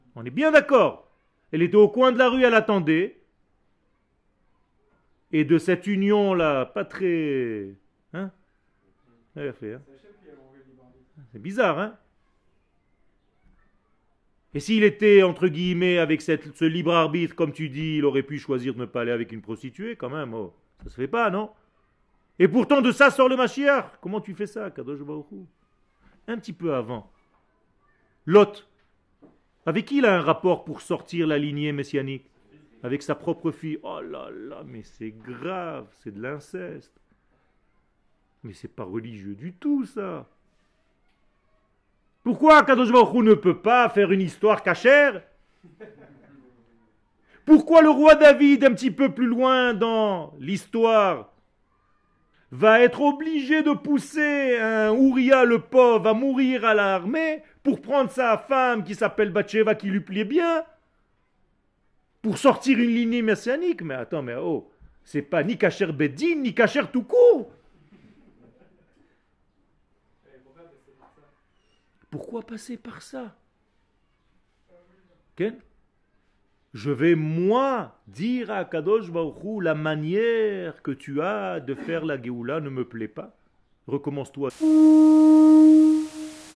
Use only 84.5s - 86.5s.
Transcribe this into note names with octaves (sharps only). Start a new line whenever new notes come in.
D#4